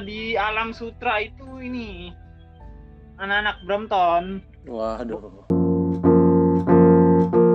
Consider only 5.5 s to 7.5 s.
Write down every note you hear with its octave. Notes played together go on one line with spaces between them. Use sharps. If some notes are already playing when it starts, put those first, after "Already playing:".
Already playing: F#2 F3 A#3
F#2 F3 A#3
F#2 F3 A#3
F3 A#3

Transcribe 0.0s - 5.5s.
di Alam Sutra itu ini anak-anak Brompton. Waduh.